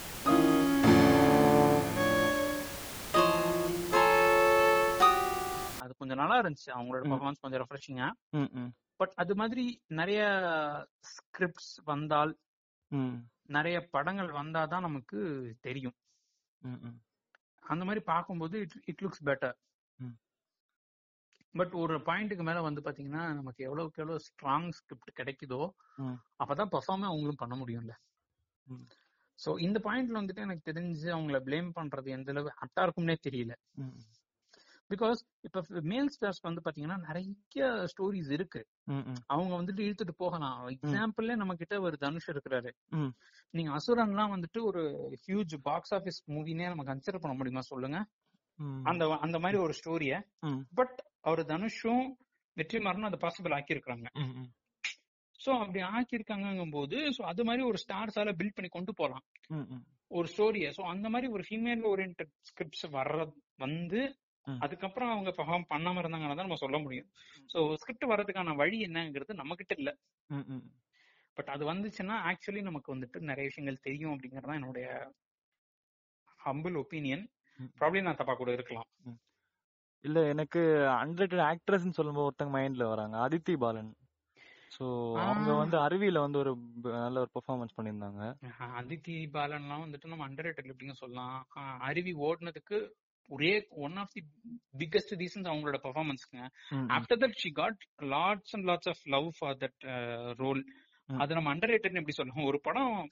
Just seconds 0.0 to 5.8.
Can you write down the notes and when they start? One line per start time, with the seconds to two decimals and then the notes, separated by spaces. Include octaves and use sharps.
0.26 D#3 E3 C#4 F4 D#6
0.83 A1 F2 D3
1.97 D4 C#5
3.14 E3 F3 C5 C#5 D#5 A5
3.68 F3
3.93 F4 A4 C5 C#5 F5 G#5 A#5
5.00 F#4 G4 D#6